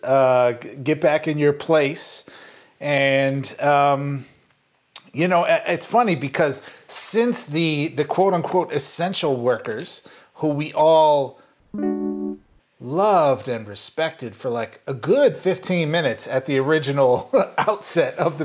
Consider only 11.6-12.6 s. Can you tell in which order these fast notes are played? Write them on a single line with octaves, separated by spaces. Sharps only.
G#3 D4 F#4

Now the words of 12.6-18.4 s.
loved and respected for like a good 15 minutes at the original outset of the